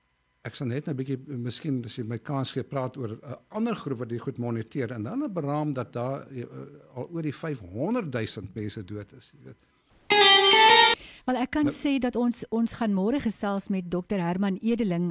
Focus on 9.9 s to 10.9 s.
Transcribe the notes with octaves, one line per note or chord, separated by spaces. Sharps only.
G#4
G4
A4
A#4